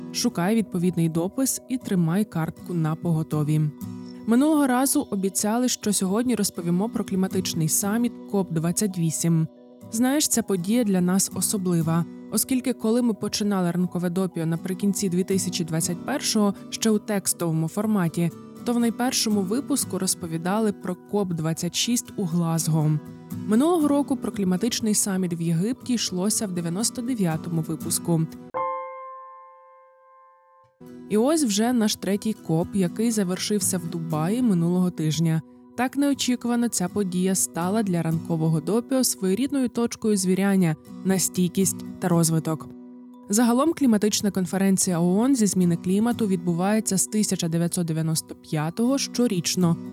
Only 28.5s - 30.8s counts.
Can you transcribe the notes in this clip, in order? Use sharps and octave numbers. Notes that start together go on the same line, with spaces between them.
C5 A5 C6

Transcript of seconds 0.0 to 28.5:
шукай відповідний допис і тримай картку на поготові. Минулого разу обіцяли, що сьогодні розповімо про кліматичний саміт КОП 28 Знаєш, ця подія для нас особлива, оскільки коли ми починали ранкове допіо наприкінці 2021-го ще у текстовому форматі, то в найпершому випуску розповідали про КОП 26 у Глазго. Минулого року про кліматичний саміт в Єгипті йшлося в 99-му випуску.